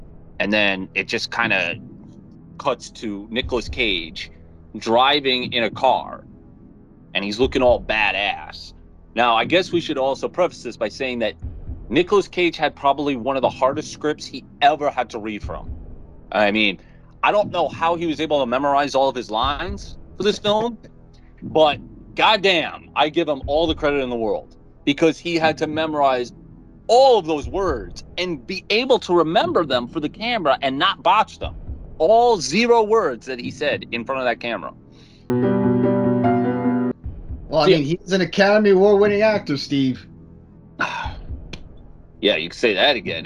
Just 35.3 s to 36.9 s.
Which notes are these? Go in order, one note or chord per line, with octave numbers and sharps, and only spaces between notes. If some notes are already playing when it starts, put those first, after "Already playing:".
Already playing: B2 B3
G3
B2
G3
B2
B2 F5
B3
B3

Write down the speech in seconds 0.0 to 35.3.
And then it just kind of cuts to Nicolas Cage driving in a car, and he's looking all badass. Now, I guess we should also preface this by saying that Nicolas Cage had probably one of the hardest scripts he ever had to read from. I mean, I don't know how he was able to memorize all of his lines for this film, but goddamn, I give him all the credit in the world because he had to memorize all of those words and be able to remember them for the camera and not botch them. All zero words that he said in front of that camera.